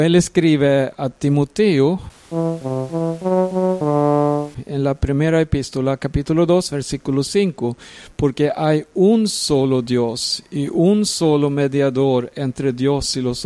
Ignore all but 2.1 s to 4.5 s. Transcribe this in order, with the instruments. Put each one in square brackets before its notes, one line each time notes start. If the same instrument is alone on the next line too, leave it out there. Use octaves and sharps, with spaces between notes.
[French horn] E3
C3
E3
F#3
F#3
D3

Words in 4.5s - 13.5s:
en la primera epístola, capítulo 2, versículo 5, porque hay un solo Dios y un solo mediador entre Dios y los